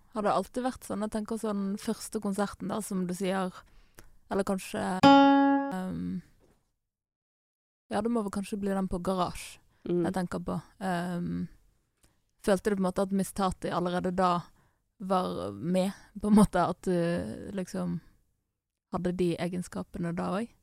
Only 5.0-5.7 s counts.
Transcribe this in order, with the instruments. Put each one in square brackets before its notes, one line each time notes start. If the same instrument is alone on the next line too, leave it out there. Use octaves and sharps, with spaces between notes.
[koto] C#4